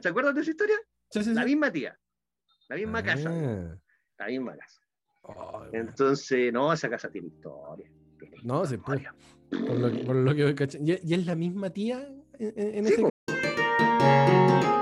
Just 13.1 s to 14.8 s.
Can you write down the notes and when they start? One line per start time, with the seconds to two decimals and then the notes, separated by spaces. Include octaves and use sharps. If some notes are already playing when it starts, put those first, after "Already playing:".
13.28 C5
13.43 D5
13.57 A#4
13.79 A#3
14.00 C#3
14.27 F#3
14.48 C4
14.62 G#4